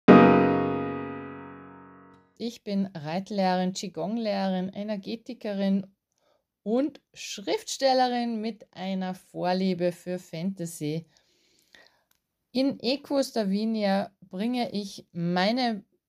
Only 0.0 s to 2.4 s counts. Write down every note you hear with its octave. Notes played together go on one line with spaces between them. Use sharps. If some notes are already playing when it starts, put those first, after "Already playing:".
F#2 C#3 A#3 B3 D#4